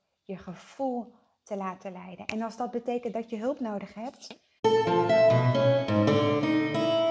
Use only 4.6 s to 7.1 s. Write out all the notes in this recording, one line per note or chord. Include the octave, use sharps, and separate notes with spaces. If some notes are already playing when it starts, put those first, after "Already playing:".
A4
F3
E5
B2
C#4
G#2
D3
D#4
E4